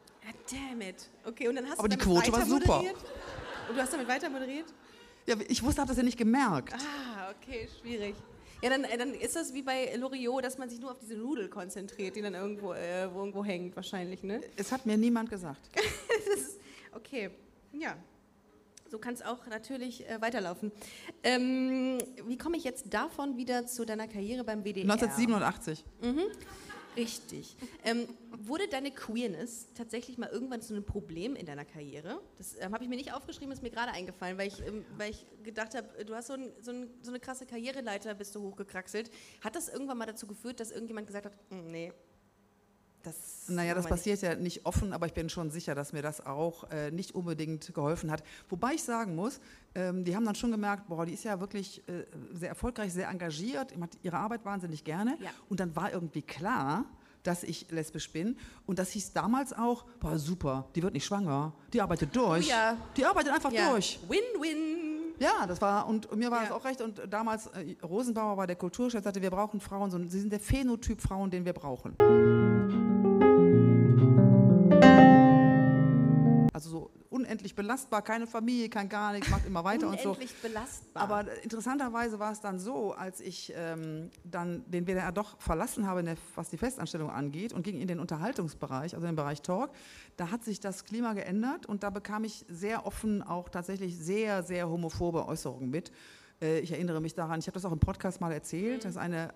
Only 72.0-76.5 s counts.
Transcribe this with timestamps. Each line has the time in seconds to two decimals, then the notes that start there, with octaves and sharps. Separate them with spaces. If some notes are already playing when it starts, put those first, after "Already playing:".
Already playing: A#2 F4 G#4
72.09 A#3
72.25 A#2
72.41 G3
72.57 G3
72.74 A#3
72.89 G3
73.05 G4
73.21 C4 G#4
73.38 F3
73.53 A#2
73.69 A#2
73.85 C3
74.01 C3
74.18 G3
74.33 G3
74.49 F3
74.66 F3
74.71 D4
74.82 G#3 C4
74.97 D3 C4
75.14 C3
75.30 D#3
75.46 G#3
75.62 C3
75.77 D#3
75.93 A#3
76.10 D#3
76.26 A#3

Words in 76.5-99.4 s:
Also so unendlich belastbar, keine Familie, kein gar nichts, macht immer weiter und so. Unendlich belastbar. Aber interessanterweise war es dann so, als ich ähm, dann den WDR doch verlassen habe, der, was die Festanstellung angeht, und ging in den Unterhaltungsbereich, also in den Bereich Talk, da hat sich das Klima geändert und da bekam ich sehr offen auch tatsächlich sehr, sehr homophobe Äußerungen mit. Äh, ich erinnere mich daran, ich habe das auch im Podcast mal erzählt, dass eine,